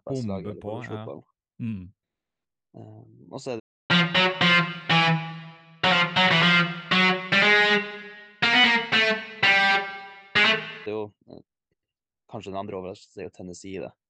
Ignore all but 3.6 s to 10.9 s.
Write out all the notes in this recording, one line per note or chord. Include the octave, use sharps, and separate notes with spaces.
F3
F#3
F3
E3
F#3
F3
F#3
E3
F3
F#3
G3
G#3
A#3
B3
A#3
A3
G3
G#3
A3